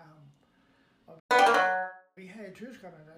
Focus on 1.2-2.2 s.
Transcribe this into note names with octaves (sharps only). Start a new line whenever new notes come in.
B3
G3
A#3
F#3